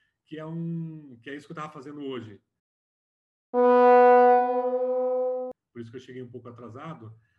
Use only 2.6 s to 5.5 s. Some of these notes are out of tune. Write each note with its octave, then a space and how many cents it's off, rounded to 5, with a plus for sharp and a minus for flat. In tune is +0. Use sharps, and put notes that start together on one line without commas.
B3 +0
B3 +45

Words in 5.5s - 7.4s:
Por isso que eu cheguei um pouco atrasado.